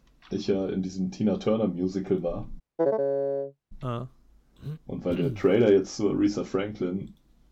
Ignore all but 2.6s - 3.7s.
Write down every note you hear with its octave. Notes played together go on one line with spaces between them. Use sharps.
E3
C#3
A3
C#3